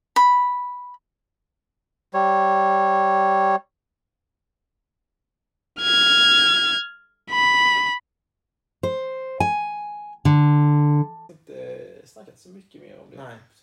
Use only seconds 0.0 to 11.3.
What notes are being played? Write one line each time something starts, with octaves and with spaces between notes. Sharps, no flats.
B5
G3 C#5
F6 G#6
B5
C5
G#5
D3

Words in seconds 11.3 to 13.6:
inte snackats så mycket mer om det. Nej.